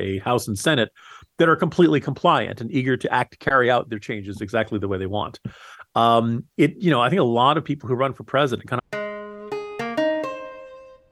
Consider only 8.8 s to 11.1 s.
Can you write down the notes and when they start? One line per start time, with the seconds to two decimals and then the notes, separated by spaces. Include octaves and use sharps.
8.93 G#3
9.52 G#4
9.79 A#3
9.97 D#4
10.23 C5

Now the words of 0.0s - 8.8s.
a House and Senate that are completely compliant and eager to act, carry out their changes exactly the way they want. Um, it, you know, I think a lot of people who run for president kind